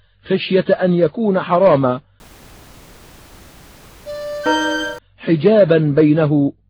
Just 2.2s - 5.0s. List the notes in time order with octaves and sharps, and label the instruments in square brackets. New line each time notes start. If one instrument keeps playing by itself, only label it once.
[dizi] D5
[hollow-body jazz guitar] D#4 [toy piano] B4 A#5 [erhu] G6